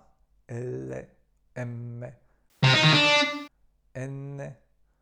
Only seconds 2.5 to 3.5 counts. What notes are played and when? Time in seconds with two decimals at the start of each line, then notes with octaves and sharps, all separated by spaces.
2.64 C3
2.73 D#4
2.83 D#3
2.93 D4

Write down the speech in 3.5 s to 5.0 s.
N,